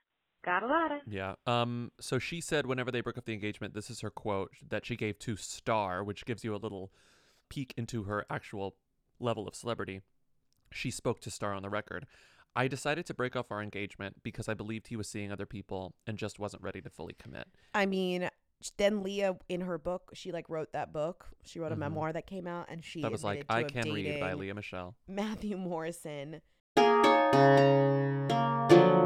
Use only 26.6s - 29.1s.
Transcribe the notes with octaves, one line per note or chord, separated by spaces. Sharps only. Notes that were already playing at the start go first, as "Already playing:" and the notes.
A#3 G#4 A#4
D#4 C#5 A5
C#3
A#5
A#3
D3 F3 F#3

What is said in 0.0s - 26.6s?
Got a lot of. Yeah. Um. So she said whenever they broke up the engagement, this is her quote that she gave to Star, which gives you a little peek into her actual level of celebrity. She spoke to Star on the record. I decided to break off our engagement because I believed he was seeing other people and just wasn't ready to fully commit. I mean, then Leah in her book, she like wrote that book. She wrote a memoir that came out and she Mm-hmm. that was like I Can Read by Lea Michele. Matthew Morrison.